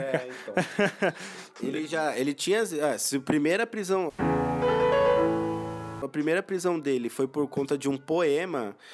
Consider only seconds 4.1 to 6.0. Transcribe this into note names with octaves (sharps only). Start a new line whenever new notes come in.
E2 C#3 E3
B4
A4
B4
C#5
B4
A2 E3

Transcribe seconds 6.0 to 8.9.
a primeira prisão dele foi por conta de um poema,